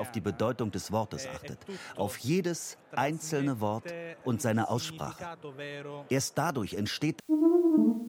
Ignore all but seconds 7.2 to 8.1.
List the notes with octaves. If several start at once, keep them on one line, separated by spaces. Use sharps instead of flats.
D#4
E4
F4
E4
D#4
A3
A#3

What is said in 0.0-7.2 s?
auf die Bedeutung des Wortes achtet, auf jedes einzelne Wort und seine Aussprache. Erst dadurch entsteht